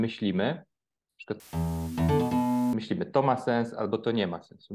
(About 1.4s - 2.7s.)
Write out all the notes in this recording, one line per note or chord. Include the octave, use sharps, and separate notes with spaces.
E2
E2
D3
B2
B2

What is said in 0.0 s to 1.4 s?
myślimy, na przykład